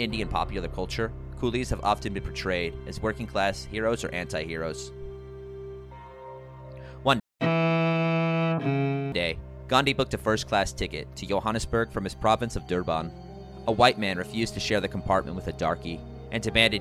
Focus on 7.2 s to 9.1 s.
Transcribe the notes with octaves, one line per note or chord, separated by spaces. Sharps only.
E3
C#3